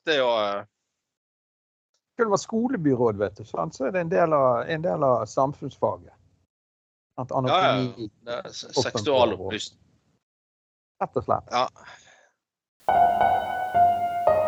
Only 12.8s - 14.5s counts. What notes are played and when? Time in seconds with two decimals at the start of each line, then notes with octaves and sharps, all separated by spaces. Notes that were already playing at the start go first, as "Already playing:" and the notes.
12.89 F#5
12.95 F5
13.21 F#5
13.75 F5
14.27 D#5